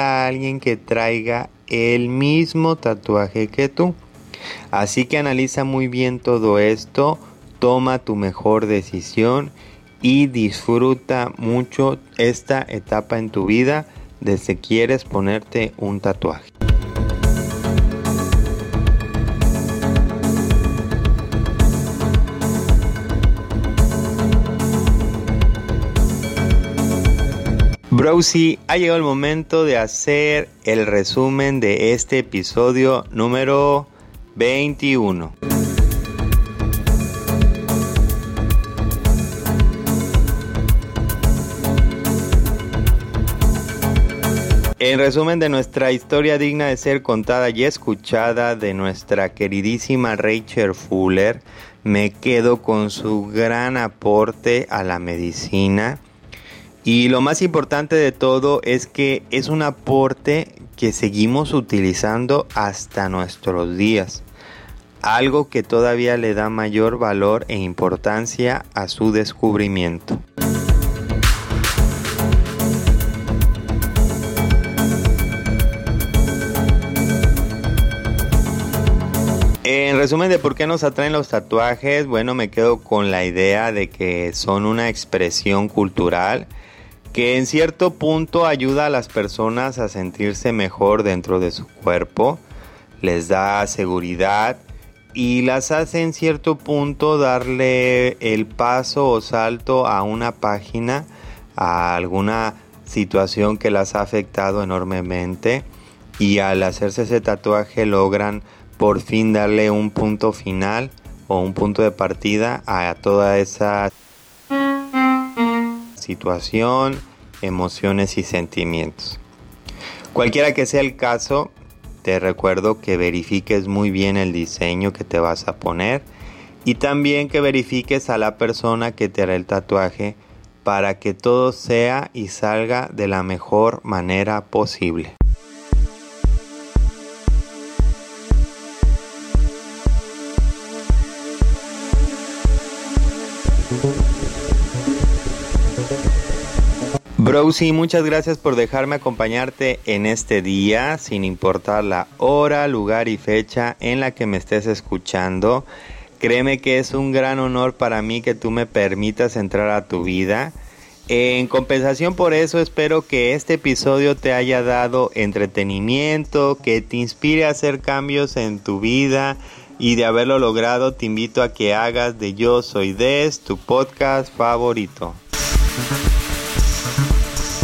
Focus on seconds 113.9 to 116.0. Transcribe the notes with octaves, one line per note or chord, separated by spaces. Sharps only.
C#4
C4
A#3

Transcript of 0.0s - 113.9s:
a alguien que traiga el mismo tatuaje que tú. Así que analiza muy bien todo esto, toma tu mejor decisión y disfruta mucho esta etapa en tu vida desde quieres ponerte un tatuaje. Browsy, ha llegado el momento de hacer el resumen de este episodio número 21. En resumen de nuestra historia digna de ser contada y escuchada de nuestra queridísima Rachel Fuller, me quedo con su gran aporte a la medicina y lo más importante de todo es que es un aporte que seguimos utilizando hasta nuestros días. Algo que todavía le da mayor valor e importancia a su descubrimiento. En resumen de por qué nos atraen los tatuajes, bueno, me quedo con la idea de que son una expresión cultural que en cierto punto ayuda a las personas a sentirse mejor dentro de su cuerpo, les da seguridad y las hace en cierto punto darle el paso o salto a una página, a alguna situación que las ha afectado enormemente y al hacerse ese tatuaje logran por fin darle un punto final o un punto de partida a toda esa